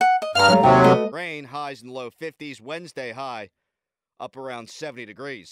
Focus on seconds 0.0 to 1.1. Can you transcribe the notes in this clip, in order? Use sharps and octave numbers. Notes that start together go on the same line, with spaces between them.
F#5
D#5
G2 F5 A#5 F6
F#3 G3 A3
D#2 C3 F#3 G5
A3 F#4 B4 D#5